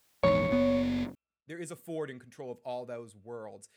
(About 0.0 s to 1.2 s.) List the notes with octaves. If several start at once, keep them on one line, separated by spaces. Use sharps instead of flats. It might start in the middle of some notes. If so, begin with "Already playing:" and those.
A#1 E2 G#2 C#5
F#1 B3